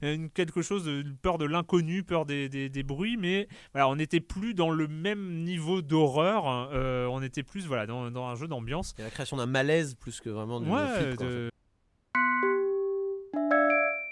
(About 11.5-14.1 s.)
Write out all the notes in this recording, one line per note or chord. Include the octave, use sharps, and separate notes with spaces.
B3 C6 F#6 B6 C#7
G4
D4 E5
D5 E5 F5 E6 G#6 C#7
D7